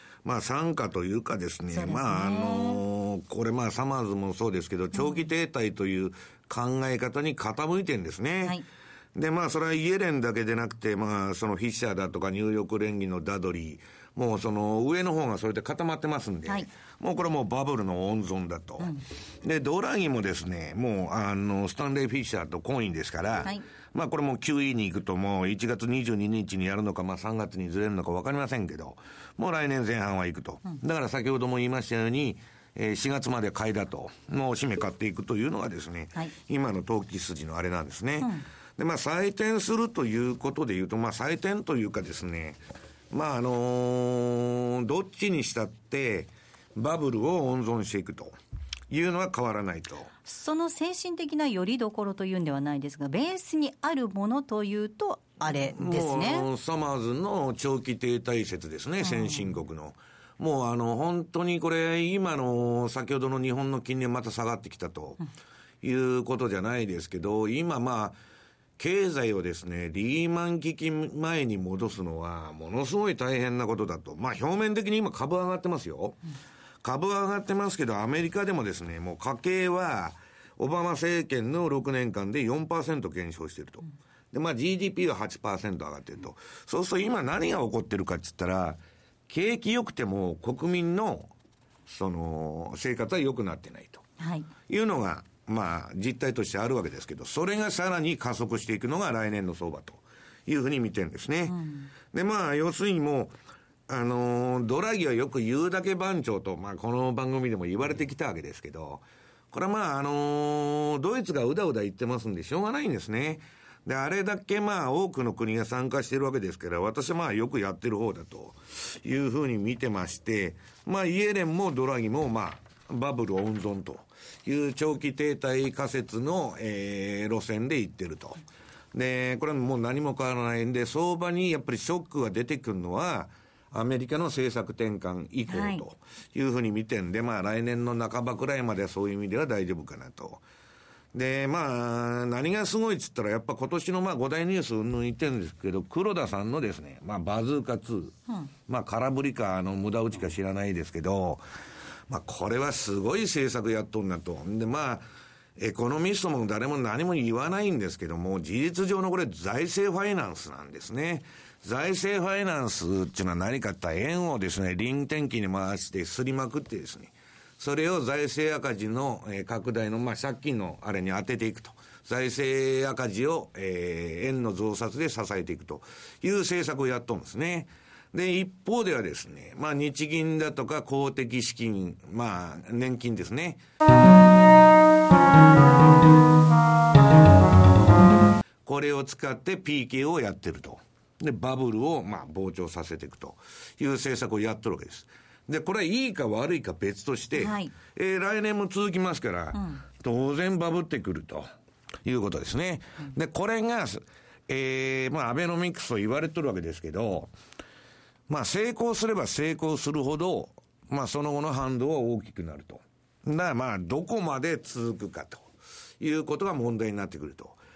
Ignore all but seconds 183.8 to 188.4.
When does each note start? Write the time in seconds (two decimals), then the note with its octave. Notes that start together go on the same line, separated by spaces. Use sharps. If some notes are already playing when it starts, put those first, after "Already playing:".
Already playing: D#4
183.88 B2
184.03 F#3
185.10 F3 C#4
185.34 D#3
185.56 C#3 B3
185.79 D#3
186.02 D#3
186.49 A#3
186.94 C#3 G#3
187.10 D#3
187.25 F#2
187.41 F#3
187.52 F#2
187.64 F#2
187.75 G#2
187.87 G#2 F3
187.98 F#3
188.10 G#3
188.21 G#3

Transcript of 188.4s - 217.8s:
これを使って PK をやってると。で、バブルを、まあ、膨張させていくという政策をやっとるわけです。で、これはいいか悪いか別として、はい、えー、来年も続きますから、うん、当然バブってくると。いうことですね。で、これが、ええー、まあ、アベノミクスと言われてるわけですけど、まあ、成功すれば成功するほど、まあ、その後の反動は大きくなると。だからまあ、どこまで続くかということが問題になってくると。